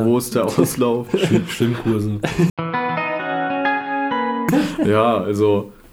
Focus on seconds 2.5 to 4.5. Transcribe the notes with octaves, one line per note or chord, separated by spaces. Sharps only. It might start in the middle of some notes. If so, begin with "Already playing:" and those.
E3
B3 B4
E3
D#4 D#5
C#4 F#4 F#5
C#4
G#4 G#5
C#4
A#3 B4 B5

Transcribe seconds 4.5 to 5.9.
ja, also